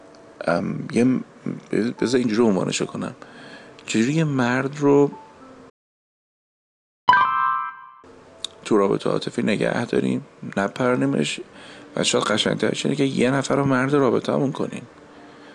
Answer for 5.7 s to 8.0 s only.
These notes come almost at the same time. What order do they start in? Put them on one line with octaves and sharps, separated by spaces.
B5 G6 D6 C6 E6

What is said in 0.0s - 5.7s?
یه بذار اینجوری عنوانش کنم. چجوری یه مرد رو